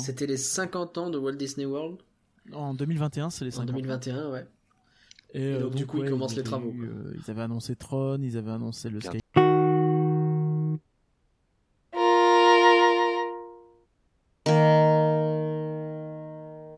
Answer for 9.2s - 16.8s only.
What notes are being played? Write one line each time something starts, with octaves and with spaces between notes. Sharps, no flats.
D#3 F#4
F4 A#4
D#3 A#3